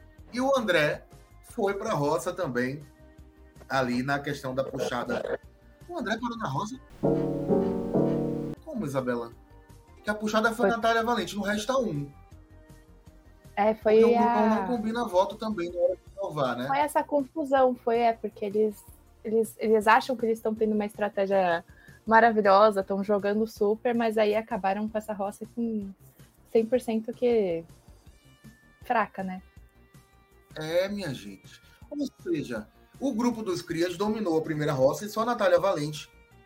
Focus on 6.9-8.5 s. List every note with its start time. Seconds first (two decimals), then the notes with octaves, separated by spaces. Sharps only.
7.03 D3 F#3 C#4 E4 A#4
7.49 G2 F#3 A#3 D4 G4
7.94 D3 F#3 A#3 E4 B4